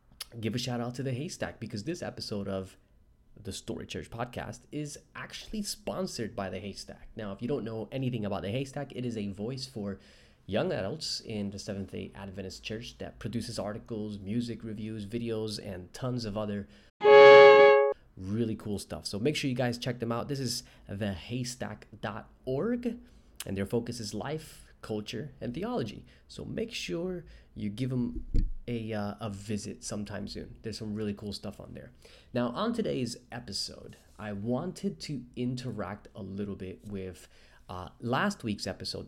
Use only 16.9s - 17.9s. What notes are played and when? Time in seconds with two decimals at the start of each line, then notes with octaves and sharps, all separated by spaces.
17.05 G#4 C#5